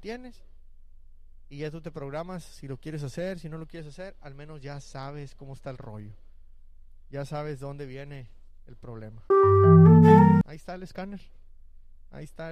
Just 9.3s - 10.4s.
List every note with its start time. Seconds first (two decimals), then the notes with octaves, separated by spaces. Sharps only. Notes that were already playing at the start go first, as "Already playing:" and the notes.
Already playing: G4
9.43 G2
9.64 E3
9.86 A#3 A4
10.02 A4
10.08 G3
10.18 A#4